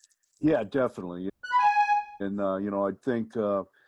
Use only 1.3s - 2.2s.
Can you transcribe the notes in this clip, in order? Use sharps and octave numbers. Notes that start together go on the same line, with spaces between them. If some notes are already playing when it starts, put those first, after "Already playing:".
F#6
B5
G#5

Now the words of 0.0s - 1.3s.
Yeah, definitely.